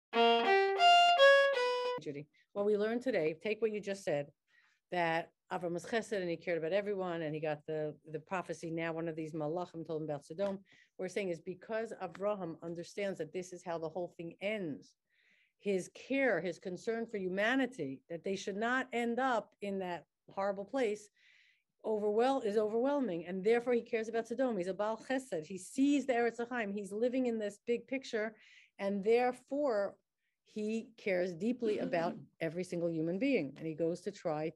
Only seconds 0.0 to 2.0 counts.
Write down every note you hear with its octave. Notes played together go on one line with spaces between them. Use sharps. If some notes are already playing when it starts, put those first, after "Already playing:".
A#3
G4
F5
C#5
B4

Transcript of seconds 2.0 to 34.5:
Judy. What we learned today, take what you just said, that Avram was chesed and he cared about everyone and he got the, the prophecy. Now one of these malachim told him about Sodom. We're saying is because Avraham understands that this is how the whole thing ends. His care, his concern for humanity, that they should not end up in that horrible place, overwhel is overwhelming, and therefore he cares about Sodom. He's a Baal Chesed. He sees the Eretz. He's living in this big picture, and therefore he cares deeply about every single human being, and he goes to try